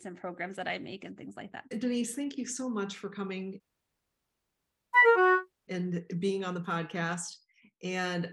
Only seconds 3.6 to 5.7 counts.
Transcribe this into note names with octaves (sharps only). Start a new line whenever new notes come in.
B5
A#4
F#4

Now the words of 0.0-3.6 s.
and programs that I make and things like that. Denise, thank you so much for coming